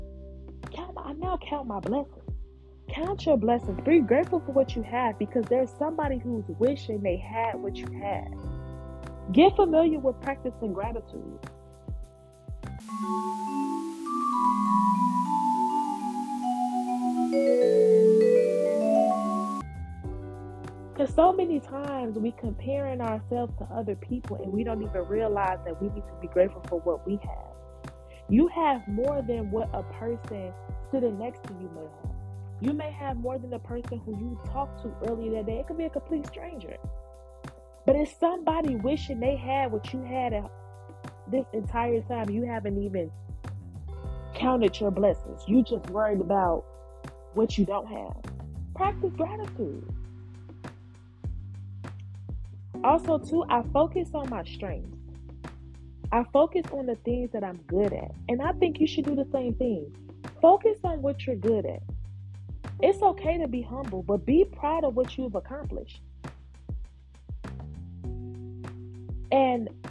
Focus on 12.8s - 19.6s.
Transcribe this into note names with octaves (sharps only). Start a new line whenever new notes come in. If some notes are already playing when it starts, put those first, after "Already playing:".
Already playing: A3
G#3 C#6
F#4 A5
F#4
G#3
C#4
E4
C#4
E4
B3 D6
B3 C#6
G#3 B5
C#6
G#3
F#3 B5
F#3
B3
F#3
D4 A5
B3
F#4
D4
G#3 G#5
B3
D4
B3
B3 F#5
B3
F#4
B3
E4
E4
B3 C#5
E4 B4
F#3 A4
F#3
A3
D4
F#3 B4
F#4 D5
D4
A3
C#4 E5
G#3 F#5
G#3 C#6
F#4
C#4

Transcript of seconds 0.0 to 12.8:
count I now count my blessings. Count your blessings. Be grateful for what you have because there's somebody who's wishing they had what you had. Get familiar with practicing gratitude.